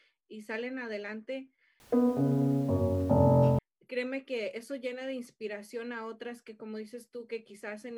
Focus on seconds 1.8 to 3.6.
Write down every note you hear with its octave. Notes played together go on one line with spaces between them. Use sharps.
B3
C#3
F#2
F1